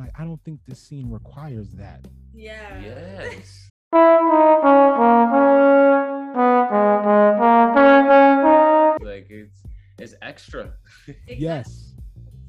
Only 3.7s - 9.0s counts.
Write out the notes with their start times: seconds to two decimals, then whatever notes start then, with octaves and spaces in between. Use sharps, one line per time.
3.93 E4
4.29 D#4
4.63 C#4
4.98 A#3
5.32 C#4
6.36 B3
6.71 G#3
7.05 G#3
7.40 A#3
7.75 C#4
8.09 C#4
8.43 D#4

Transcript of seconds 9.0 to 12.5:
like it's It's extra. Yes,